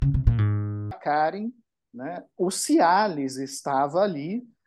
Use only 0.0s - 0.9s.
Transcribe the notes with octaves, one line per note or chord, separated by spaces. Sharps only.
C#3
C3
A#2
G#2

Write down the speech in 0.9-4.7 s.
Karen, né, o Cialis estava ali